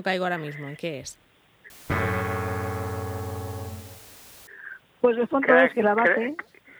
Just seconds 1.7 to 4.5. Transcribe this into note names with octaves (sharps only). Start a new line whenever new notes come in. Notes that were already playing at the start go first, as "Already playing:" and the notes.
F#2 A2